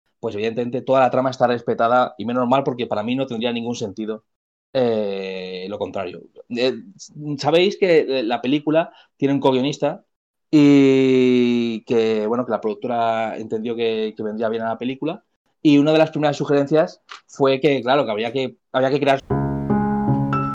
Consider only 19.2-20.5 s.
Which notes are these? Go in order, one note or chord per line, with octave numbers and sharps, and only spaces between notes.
C#2
G#3
C#3
E6